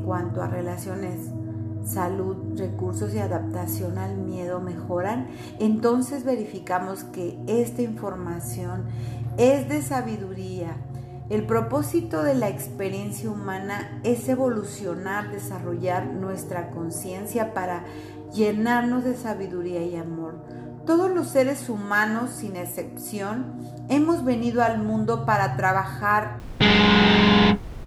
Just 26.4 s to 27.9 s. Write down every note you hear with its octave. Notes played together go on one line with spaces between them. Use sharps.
F#2 G#3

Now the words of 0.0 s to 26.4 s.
cuanto a relaciones, salud, recursos y adaptación al miedo mejoran, entonces verificamos que esta información es de sabiduría. El propósito de la experiencia humana es evolucionar, desarrollar nuestra conciencia para llenarnos de sabiduría y amor. Todos los seres humanos, sin excepción, hemos venido al mundo para trabajar